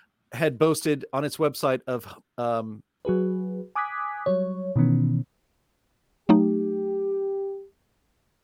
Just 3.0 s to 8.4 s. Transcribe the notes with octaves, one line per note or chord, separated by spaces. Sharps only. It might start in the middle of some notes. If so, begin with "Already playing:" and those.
F#3 F#4 G#4 B4
G#5 D6 D#6 F#6 G#6 B6
F#3 G3 C#5
B2 D#3 E3 B3 C#4
F#3 A3 D#4 G4